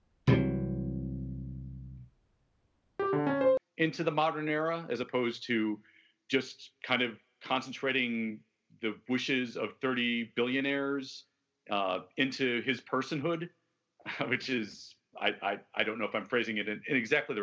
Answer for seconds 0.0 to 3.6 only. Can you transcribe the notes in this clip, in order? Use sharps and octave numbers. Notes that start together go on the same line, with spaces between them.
C2 C3 E3 F#3
G4
D3
C#4
C5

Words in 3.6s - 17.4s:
into the modern era, as opposed to just kind of concentrating the wishes of 30 billionaires uh, into his personhood, which is I, I, I don't know if I'm phrasing it in, in exactly the